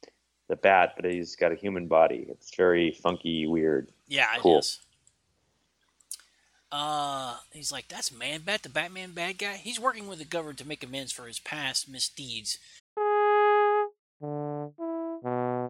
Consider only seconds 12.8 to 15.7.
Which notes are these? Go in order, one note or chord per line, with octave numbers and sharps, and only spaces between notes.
G#4
D3
E4
B2